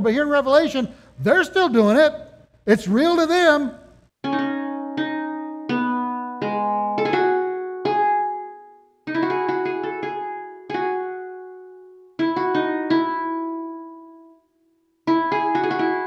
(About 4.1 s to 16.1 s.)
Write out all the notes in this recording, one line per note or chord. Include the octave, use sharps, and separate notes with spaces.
C#4
D#4
C#4
D#4
B3
G#3
A4
G#4
F#4
G#4
D#4
E4
F#4
G#4
F#4
G#4
A4
G#4
F#4 G#4
E4
F#4
D#4
E4
E4
G#4
F#4
G#4
F#4
E4